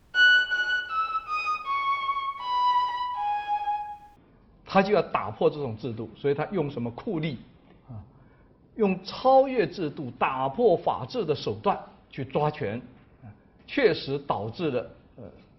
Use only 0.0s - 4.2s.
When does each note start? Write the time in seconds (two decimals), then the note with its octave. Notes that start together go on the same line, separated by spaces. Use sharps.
0.15 F#6
0.53 F#6
0.91 E6
1.29 D#6
1.67 C#6
2.41 B5
3.17 G#5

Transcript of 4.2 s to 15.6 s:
他就要打破这种制度，所以他用什么酷吏？用超越制度、打破法治的手段去抓权，确实导致了呃